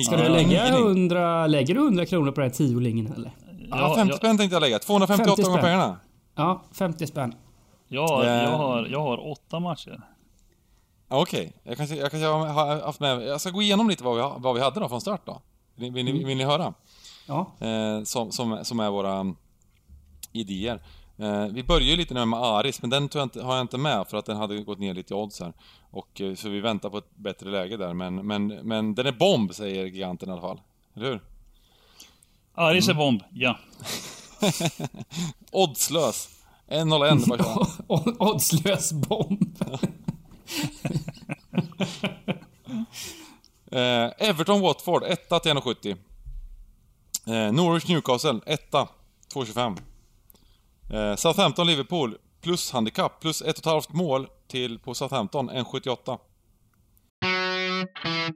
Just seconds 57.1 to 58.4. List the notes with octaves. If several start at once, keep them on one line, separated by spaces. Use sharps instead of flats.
F#3
E3